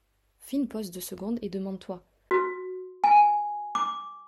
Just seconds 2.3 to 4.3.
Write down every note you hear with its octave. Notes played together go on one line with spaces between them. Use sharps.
F#4
G#5
D6